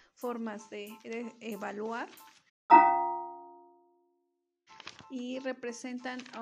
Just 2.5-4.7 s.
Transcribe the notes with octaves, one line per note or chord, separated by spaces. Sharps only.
C#4 F4 F5 A#5 D#6 E6